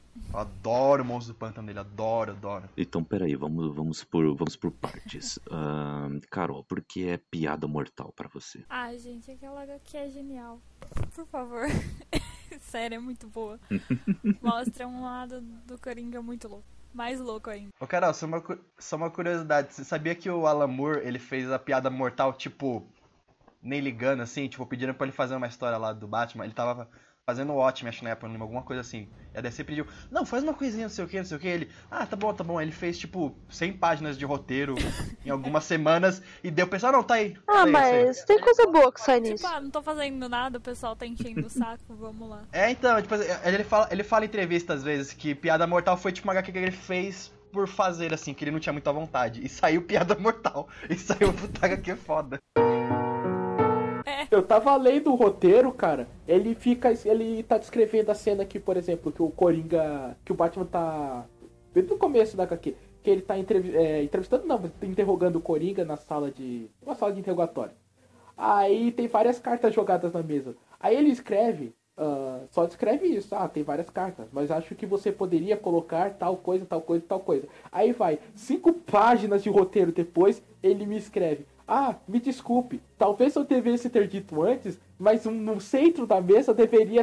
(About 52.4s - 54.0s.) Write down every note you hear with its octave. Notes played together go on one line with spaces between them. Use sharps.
B2 A#4
B2
F#3
B2 A4